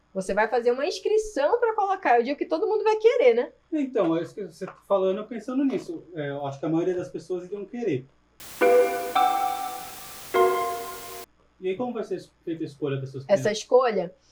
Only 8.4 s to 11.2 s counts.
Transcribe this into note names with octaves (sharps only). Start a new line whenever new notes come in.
E4 G4 B4 F5 D7
F#5 G5 D6 E6
F#4 A#4 F5 C6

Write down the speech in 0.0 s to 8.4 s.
Você vai fazer uma inscrição para colocar. Eu digo que todo mundo vai querer, né? Então, é você tá falando, pensando nisso. É, eu acho que a maioria das pessoas iriam querer.